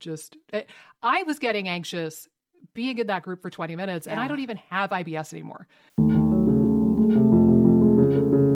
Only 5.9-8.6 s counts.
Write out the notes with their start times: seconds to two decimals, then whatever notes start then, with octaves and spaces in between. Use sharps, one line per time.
5.98 D#2 A3
6.14 D#2
6.31 F#3
6.47 C#3
6.64 C#3
6.81 F#3
6.98 G#3 A3
7.15 C3
7.32 F2
7.48 C3
7.65 F2
7.81 G#3
7.98 C#3
8.16 A3
8.32 C#3